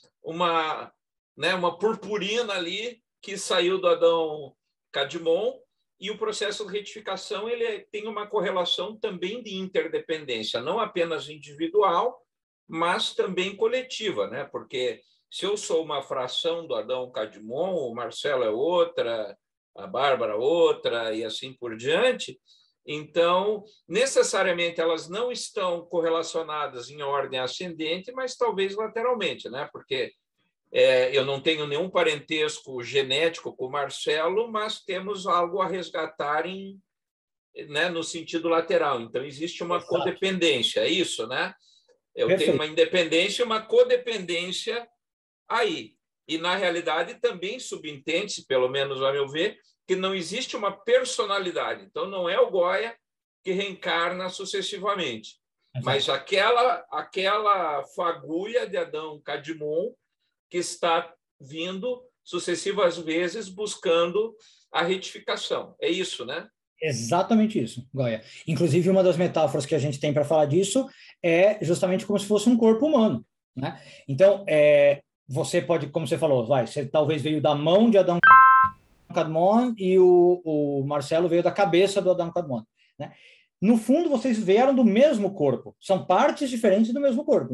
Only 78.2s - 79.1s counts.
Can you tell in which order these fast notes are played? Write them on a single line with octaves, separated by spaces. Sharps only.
G6 E6 C6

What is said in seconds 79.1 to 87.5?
Cadmon e o, o Marcelo veio da cabeça do Adão Cadmon. Né? No fundo, vocês vieram do mesmo corpo, são partes diferentes do mesmo corpo.